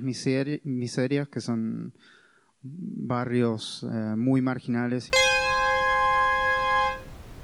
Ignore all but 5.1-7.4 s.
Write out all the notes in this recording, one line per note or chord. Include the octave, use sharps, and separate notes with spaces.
C5 G#5